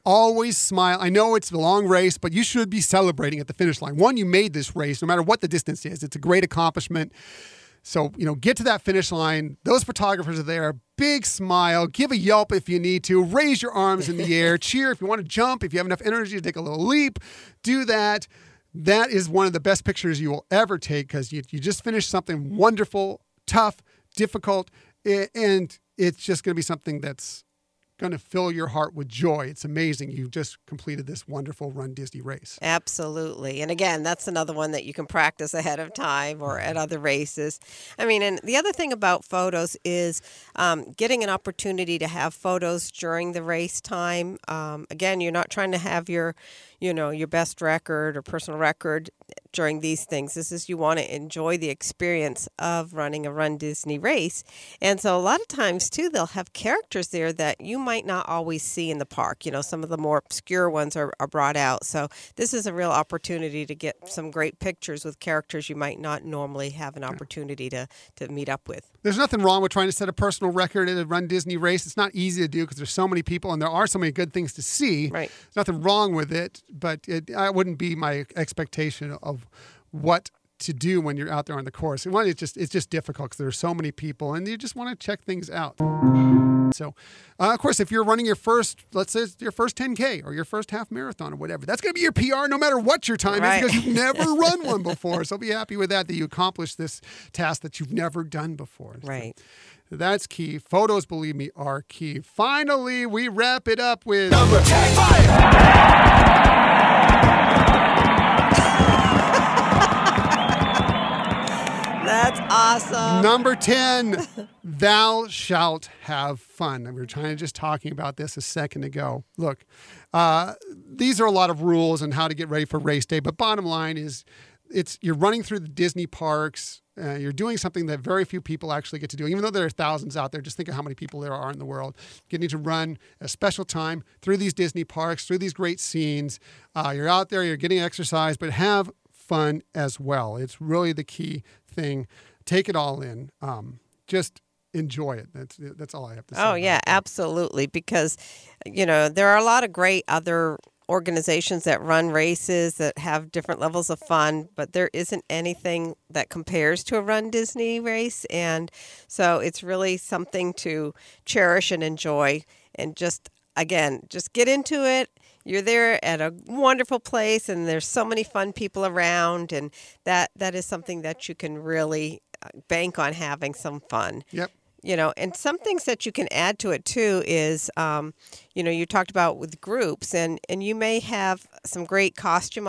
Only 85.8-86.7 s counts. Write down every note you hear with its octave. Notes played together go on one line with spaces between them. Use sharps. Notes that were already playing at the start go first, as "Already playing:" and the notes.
Already playing: D#3
C3
C3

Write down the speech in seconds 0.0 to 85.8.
Always smile. I know it's a long race, but you should be celebrating at the finish line. One, you made this race, no matter what the distance is. It's a great accomplishment. So, you know, get to that finish line. Those photographers are there. Big smile. Give a yelp if you need to. Raise your arms in the air. Cheer if you want to jump. If you have enough energy to take a little leap, do that. That is one of the best pictures you will ever take because you, you just finished something wonderful, tough, difficult, and it's just going to be something that's going to fill your heart with joy. It's amazing. You just completed this wonderful Run Disney race. Absolutely. And again, that's another one that you can practice ahead of time or at other races. I mean, and the other thing about photos is um, getting an opportunity to have photos during the race time. Um, again, you're not trying to have your, you know, your best record or personal record during these things. This is you want to enjoy the experience of running a Run Disney race. And so a lot of times too they'll have characters there that you might not always see in the park. You know, some of the more obscure ones are, are brought out. So this is a real opportunity to get some great pictures with characters you might not normally have an opportunity to, to meet up with. There's nothing wrong with trying to set a personal record at a Run Disney race. It's not easy to do because there's so many people and there are so many good things to see. Right. There's nothing wrong with it, but it, I wouldn't be my expectation of what to do when you're out there on the course. And one, it's just it's just difficult because there's so many people, and you just want to check things out.